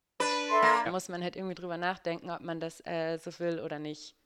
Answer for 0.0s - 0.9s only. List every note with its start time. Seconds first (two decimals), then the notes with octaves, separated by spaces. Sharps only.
0.20 D4 B4
0.49 A4 E5 C6
0.62 A#3